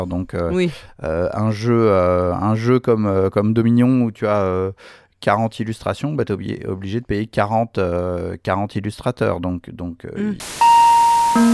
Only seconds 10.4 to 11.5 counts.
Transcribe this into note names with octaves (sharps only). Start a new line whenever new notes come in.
A#5
A#3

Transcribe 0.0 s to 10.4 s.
Donc, euh, Oui. un jeu un jeu comme comme Dominion où tu as 40 illustrations, bah, tu es obligé, de payer 40, euh, 40 illustrateurs. Donc, donc euh, Mm.